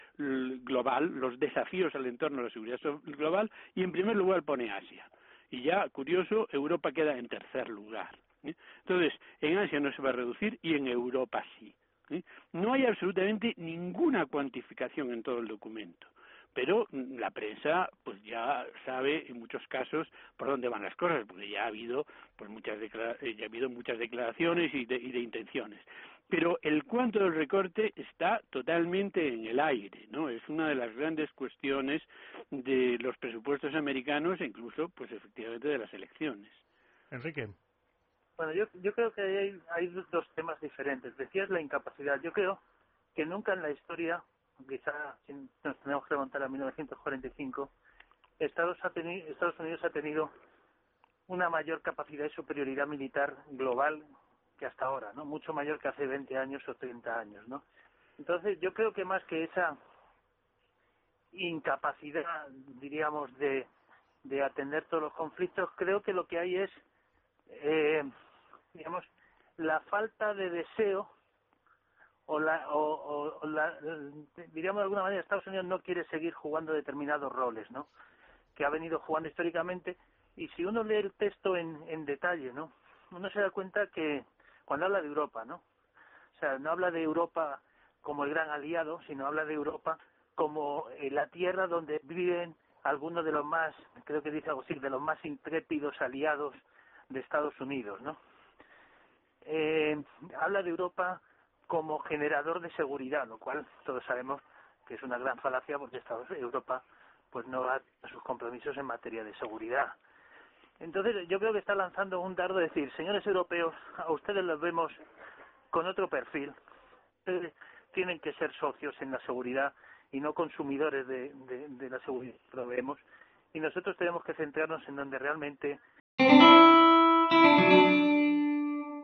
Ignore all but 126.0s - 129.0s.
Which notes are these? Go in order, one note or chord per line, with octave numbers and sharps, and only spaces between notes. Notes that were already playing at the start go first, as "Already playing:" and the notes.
C4
D4
E4
E4
D4
F#3
D4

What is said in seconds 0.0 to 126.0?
global, los desafíos al entorno de la seguridad global, y en primer lugar pone Asia. Y ya, curioso, Europa queda en tercer lugar. ¿eh? Entonces, en Asia no se va a reducir y en Europa sí. ¿eh? No hay absolutamente ninguna cuantificación en todo el documento pero la prensa pues ya sabe en muchos casos por dónde van las cosas porque ya ha habido pues muchas eh, ya ha habido muchas declaraciones y de, y de intenciones pero el cuánto del recorte está totalmente en el aire no es una de las grandes cuestiones de los presupuestos americanos e incluso pues efectivamente de las elecciones Enrique bueno, yo, yo creo que hay, hay dos temas diferentes. Decías la incapacidad. Yo creo que nunca en la historia, quizá nos tenemos que remontar a 1945, Estados, ha Estados Unidos ha tenido una mayor capacidad y superioridad militar global que hasta ahora, ¿no? Mucho mayor que hace 20 años o 30 años, ¿no? Entonces, yo creo que más que esa incapacidad, diríamos, de, de atender todos los conflictos, creo que lo que hay es eh, digamos, la falta de deseo o la, o, la, diríamos de alguna manera, Estados Unidos no quiere seguir jugando determinados roles, ¿no? Que ha venido jugando históricamente y si uno lee el texto en, en detalle, ¿no? Uno se da cuenta que cuando habla de Europa, ¿no? O sea, no habla de Europa como el gran aliado, sino habla de Europa como eh, la tierra donde viven algunos de los más, creo que dice algo así, de los más intrépidos aliados de Estados Unidos, ¿no? eh, habla de Europa como generador de seguridad, lo cual todos sabemos que es una gran falacia porque Estados, Europa pues no va a sus compromisos en materia de seguridad. Entonces yo creo que está lanzando un dardo de decir, señores europeos, a ustedes los vemos con otro perfil, tienen que ser socios en la seguridad y no consumidores de, de, de la seguridad que proveemos y nosotros tenemos que centrarnos en donde realmente